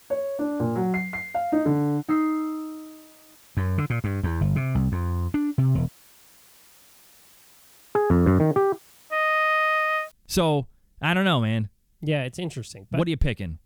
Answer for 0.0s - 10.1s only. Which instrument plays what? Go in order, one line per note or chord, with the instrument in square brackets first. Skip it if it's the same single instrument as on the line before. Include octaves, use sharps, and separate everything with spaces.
[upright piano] C#5
D4
A#2
F#3
C7
C7
F5
D#4
D3
[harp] D#4 E6 C7
[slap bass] F#2
D3
A#2
G2
E2
G1
C3
C2
F2
D4
C3
E1
[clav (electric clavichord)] G#4
F2
F#2
D#3
G4
[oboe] D#5